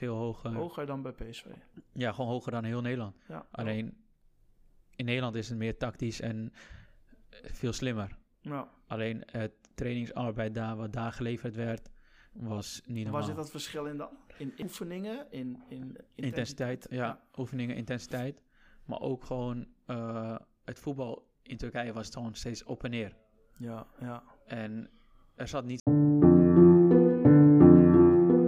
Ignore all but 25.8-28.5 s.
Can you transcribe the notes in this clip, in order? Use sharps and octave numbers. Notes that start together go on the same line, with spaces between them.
D3
F2
F3
B3
D3
F2
F3
B3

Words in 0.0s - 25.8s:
veel hoger. Hoger dan bij PSV? Ja, gewoon hoger dan heel Nederland. Ja, Alleen in Nederland is het meer tactisch en veel slimmer. Ja. Alleen het trainingsarbeid daar, wat daar geleverd werd, was niet normaal. Waar zit dat verschil in dan? In oefeningen? In, in intensiteit? ja, oefeningen, intensiteit. Maar ook gewoon uh, het voetbal in Turkije was gewoon steeds op en neer. Ja, ja. En er zat niet,